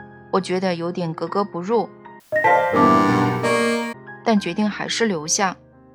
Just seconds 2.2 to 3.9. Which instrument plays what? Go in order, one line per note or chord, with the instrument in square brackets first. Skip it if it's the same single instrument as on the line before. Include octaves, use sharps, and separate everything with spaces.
[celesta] D#5 A#6
[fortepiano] C5 D5 F5 [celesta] A5 B6
[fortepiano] E2 A#2 [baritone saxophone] G2 [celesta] A#4 D6
[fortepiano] B1
[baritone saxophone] A#3 [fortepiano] D5 D#5 C#6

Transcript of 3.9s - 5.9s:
但决定还是留下。